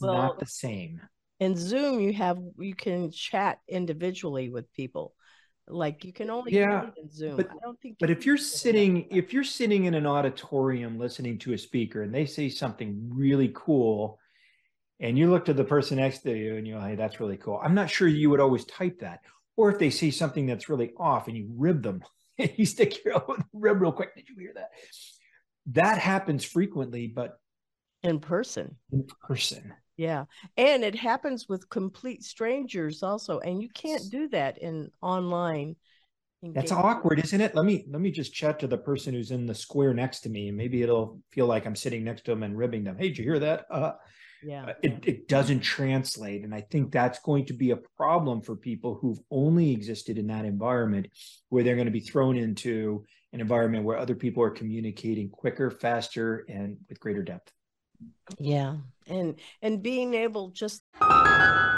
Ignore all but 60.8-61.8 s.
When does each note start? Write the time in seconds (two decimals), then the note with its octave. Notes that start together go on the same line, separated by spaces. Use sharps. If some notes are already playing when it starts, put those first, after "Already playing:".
61.01 D#6
61.10 E6
61.25 G#6
61.40 F#6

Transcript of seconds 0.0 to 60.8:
well, not the same. In Zoom, you have you can chat individually with people. Like you can only yeah, in Zoom. But, I don't think. But if you're sitting, if you're sitting in an auditorium listening to a speaker and they say something really cool, and you look to the person next to you and you go, "Hey, that's really cool." I'm not sure you would always type that. Or if they say something that's really off and you rib them you stick your rib real quick. Did you hear that? That happens frequently, but in person. In person. Yeah. And it happens with complete strangers also. And you can't do that in online. That's awkward, isn't it? Let me let me just chat to the person who's in the square next to me, and maybe it'll feel like I'm sitting next to them and ribbing them. Hey, did you hear that? Uh, yeah, uh, it, it doesn't translate, and I think that's going to be a problem for people who've only existed in that environment, where they're going to be thrown into an environment where other people are communicating quicker, faster, and with greater depth. Yeah, and and being able, just